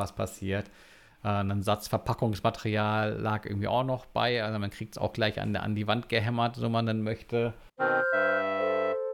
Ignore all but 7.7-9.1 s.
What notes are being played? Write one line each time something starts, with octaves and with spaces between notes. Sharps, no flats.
B2 D#3 C4 C5 F6 G6
G2 E5
A4 C5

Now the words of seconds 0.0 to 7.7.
was passiert. Äh, ein Satz Verpackungsmaterial lag irgendwie auch noch bei. Also man kriegt es auch gleich an, an die Wand gehämmert, so man dann möchte.